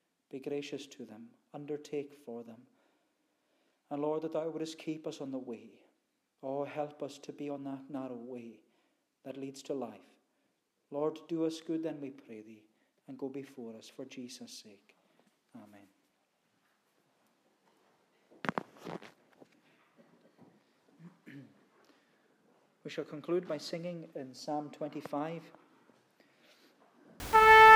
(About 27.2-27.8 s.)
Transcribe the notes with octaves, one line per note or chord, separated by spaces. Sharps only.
A4